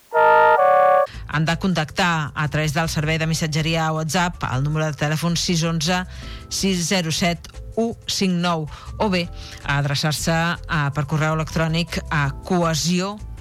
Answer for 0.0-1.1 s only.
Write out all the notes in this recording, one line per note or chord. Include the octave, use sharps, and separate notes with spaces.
A#4 D#5 A5
C#5 D5 F#5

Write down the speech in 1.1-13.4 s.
han de contactar a través del servei de missatgeria a WhatsApp al número de telèfon 611 607 159 o bé adreçar-se per correu electrònic a cohesió